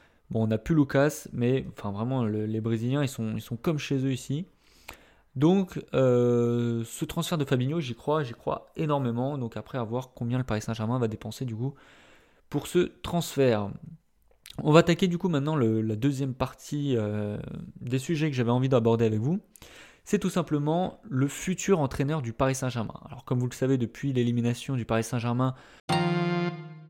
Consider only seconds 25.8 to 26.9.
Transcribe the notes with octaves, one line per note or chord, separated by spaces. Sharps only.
D#3 F3 A#5